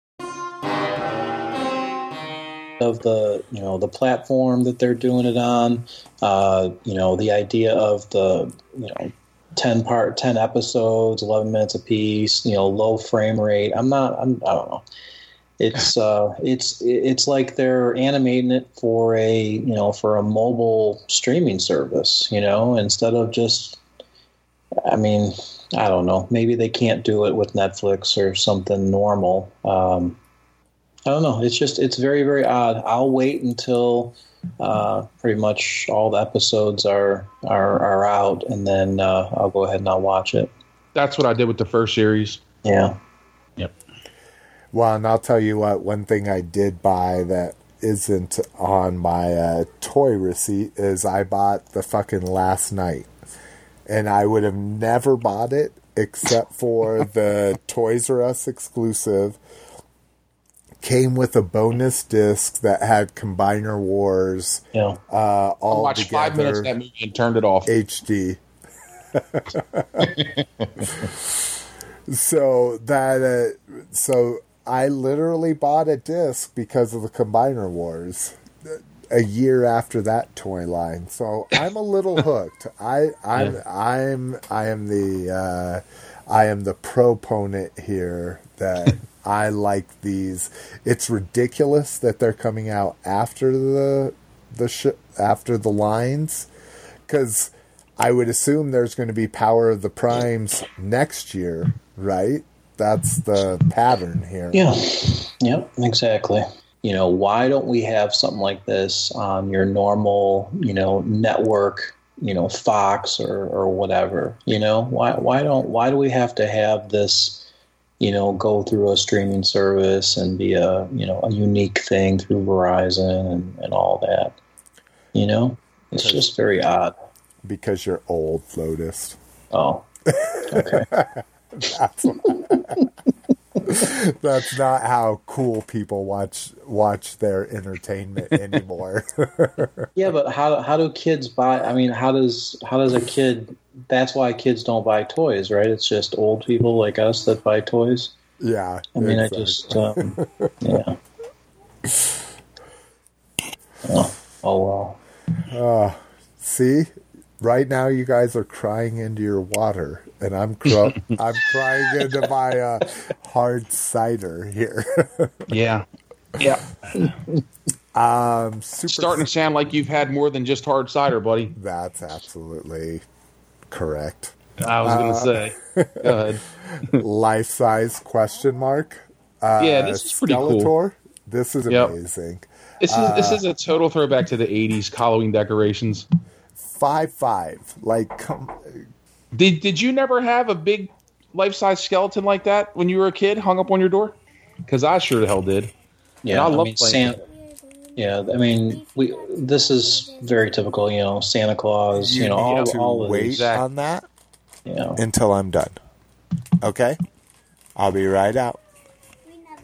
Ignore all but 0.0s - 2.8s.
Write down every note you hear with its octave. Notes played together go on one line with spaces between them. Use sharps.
F4
G2 B2 D#3
D#2 A2
F#3 C4
D#3